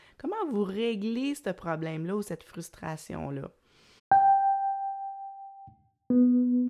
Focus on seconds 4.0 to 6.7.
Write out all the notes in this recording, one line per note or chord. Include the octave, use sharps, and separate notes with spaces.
G5
B3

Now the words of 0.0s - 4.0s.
comment vous réglez ce problème-là ou cette frustration-là?